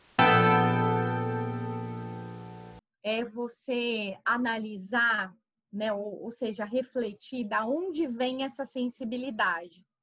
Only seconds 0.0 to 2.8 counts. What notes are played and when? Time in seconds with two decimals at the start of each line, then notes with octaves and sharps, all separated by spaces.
0.18 A#1 B3 A4 G5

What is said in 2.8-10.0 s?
é você analisar, né, ou, ou seja, refletir da onde vem essa sensibilidade.